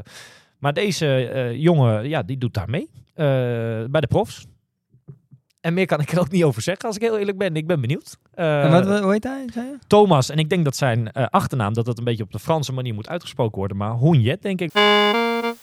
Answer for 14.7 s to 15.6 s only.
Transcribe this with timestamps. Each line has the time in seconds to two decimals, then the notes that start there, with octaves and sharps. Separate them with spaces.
14.76 G#3
15.13 A#3
15.42 A#3